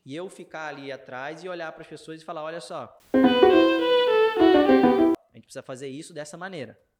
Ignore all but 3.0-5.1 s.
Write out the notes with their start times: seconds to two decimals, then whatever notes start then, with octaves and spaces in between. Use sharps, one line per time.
3.14 C4
3.24 B3 B4
3.42 F#4
3.53 E4 C5
3.82 B4
4.10 A4
4.39 E4 F#4
4.54 D4
4.68 C4 G4
4.83 B3
4.98 E4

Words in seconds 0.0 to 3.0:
E eu ficar ali atrás e olhar para as pessoas e falar: olha só,